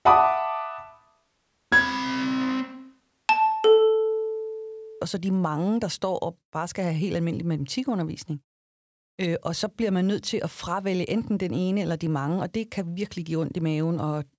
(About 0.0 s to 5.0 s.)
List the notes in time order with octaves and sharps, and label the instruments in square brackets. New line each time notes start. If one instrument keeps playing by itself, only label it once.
[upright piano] E5 F#5 A5 B5 D6 D#6
[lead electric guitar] C4 B5 [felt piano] G#6
[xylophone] A5
A4